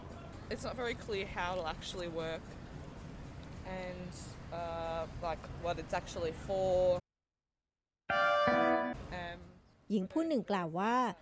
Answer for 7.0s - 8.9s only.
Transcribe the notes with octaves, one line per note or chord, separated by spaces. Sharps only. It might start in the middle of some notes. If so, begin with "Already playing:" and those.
D5 F5 G5
B3 E4